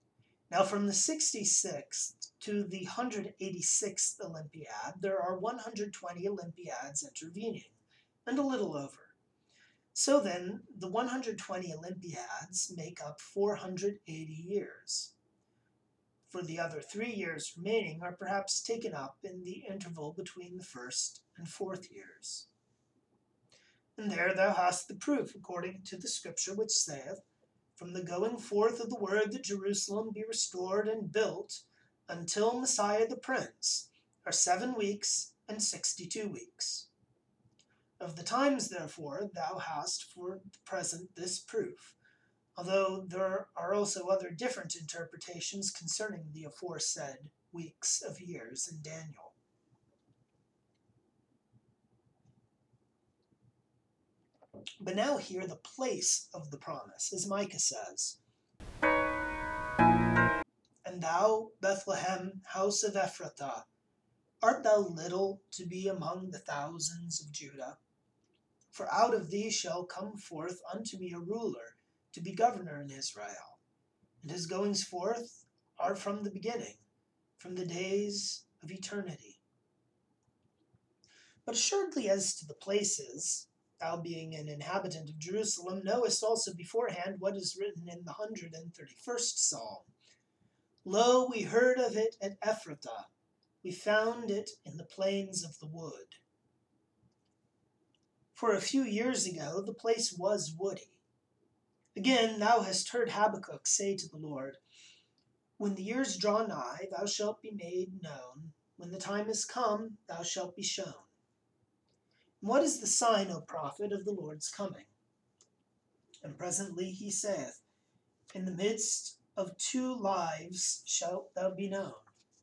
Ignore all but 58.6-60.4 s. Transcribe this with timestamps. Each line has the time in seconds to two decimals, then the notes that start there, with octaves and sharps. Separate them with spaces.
58.82 D#4 B4 C#5
59.79 A#1 A#2 D#4 E4 G#5
60.16 A#4 C5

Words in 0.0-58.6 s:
Now, from the 66th to the 186th Olympiad, there are 120 Olympiads intervening, and a little over. So then, the 120 Olympiads make up 480 years. For the other three years remaining are perhaps taken up in the interval between the first and fourth years. And there thou hast the proof according to the scripture which saith, From the going forth of the word that Jerusalem be restored and built, until Messiah the Prince, are seven weeks and sixty two weeks. Of the times, therefore, thou hast for the present this proof, although there are also other different interpretations concerning the aforesaid weeks of years in Daniel. But now hear the place of the promise, as Micah says,